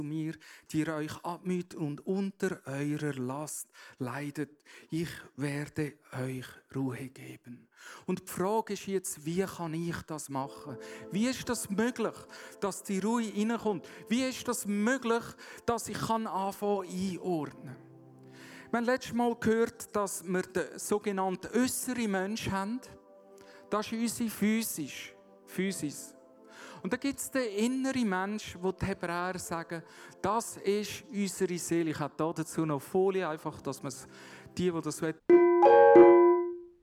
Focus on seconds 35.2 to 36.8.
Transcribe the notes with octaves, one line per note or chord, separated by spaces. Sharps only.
F4
A#4 C#5 G#5
F4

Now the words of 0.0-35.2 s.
mir, die euch abmüht und unter eurer Last leidet. Ich werde euch Ruhe geben. Und die Frage ist jetzt, wie kann ich das machen? Wie ist das möglich, dass die Ruhe reinkommt? Wie ist das möglich, dass ich anfangen einordnen kann? Wir haben letztes Mal gehört, dass wir den sogenannten äußeren Mensch haben. Das ist unsere Physis. Physis. Und dann gibt es den inneren Mensch, wo die Hebräer sagen, das ist unsere Seele. Ich habe dazu noch Folie, einfach, dass man die, die das